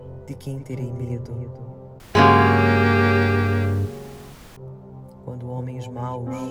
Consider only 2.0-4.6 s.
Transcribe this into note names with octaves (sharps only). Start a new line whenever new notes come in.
G2 C#3 F#3 G#3 A#3 G4